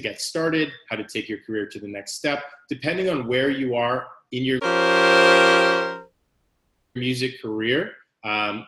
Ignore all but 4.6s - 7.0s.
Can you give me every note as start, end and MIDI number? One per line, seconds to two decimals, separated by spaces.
4.62 6.02 53
4.62 6.02 61
4.62 6.02 67
4.62 6.02 70
4.62 6.02 72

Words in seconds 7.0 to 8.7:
music career um,